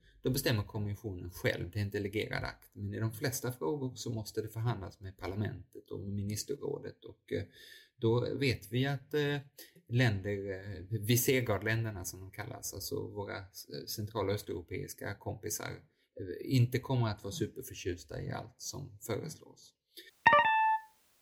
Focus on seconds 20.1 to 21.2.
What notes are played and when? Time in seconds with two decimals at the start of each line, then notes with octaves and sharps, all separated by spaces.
20.27 A#5
20.33 D5
20.39 A#5
20.45 A5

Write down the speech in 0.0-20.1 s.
Då bestämmer kommissionen själv, det är en delegerad akt. Men i de flesta frågor så måste det förhandlas med parlamentet och med ministerrådet och eh, då vet vi att eh, länder, eh, Visegrad-länderna som de kallas, alltså våra eh, central och östeuropeiska kompisar, eh, inte kommer att vara superförtjusta i allt som föreslås.